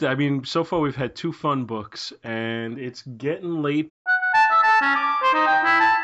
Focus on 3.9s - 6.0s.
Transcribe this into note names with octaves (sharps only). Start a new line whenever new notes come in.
F#5
F#5
A5
E5
A5
C#4
D6
C5
D#4
G5
E4
A5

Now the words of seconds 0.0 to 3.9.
I mean, so far we've had two fun books, and it's getting late.